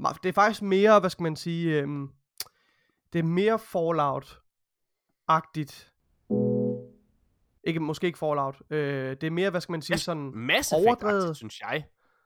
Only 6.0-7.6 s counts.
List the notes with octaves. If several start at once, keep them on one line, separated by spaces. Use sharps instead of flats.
B2 G#3 B3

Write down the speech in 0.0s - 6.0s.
Det er faktisk mere, hvad skal man sige, øh, det er mere Fallout-agtigt.